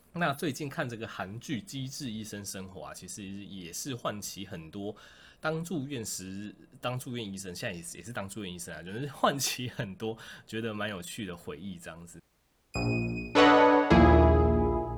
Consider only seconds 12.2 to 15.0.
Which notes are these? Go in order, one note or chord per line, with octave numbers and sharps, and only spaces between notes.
A#1 D#7
D4 A4 B4 C#5 D#5 F#5
A#1 D#2 A#2 E4 G#4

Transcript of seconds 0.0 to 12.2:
那最近看这个韩剧《机智医生生活》啊，其实也是唤起很多当住院时当住院医生，现在也是也是当住院医生啊，就是 唤起很多觉得蛮有趣的回忆这样子。